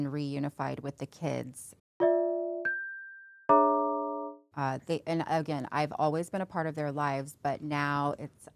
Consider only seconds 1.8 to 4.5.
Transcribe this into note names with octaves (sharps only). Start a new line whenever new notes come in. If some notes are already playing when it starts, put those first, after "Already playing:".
F4 D5 E5
G6
D4 G#4 C#5 E5 A#5 D6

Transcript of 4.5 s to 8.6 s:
Uh, they, and again, I've always been a part of their lives, but now it's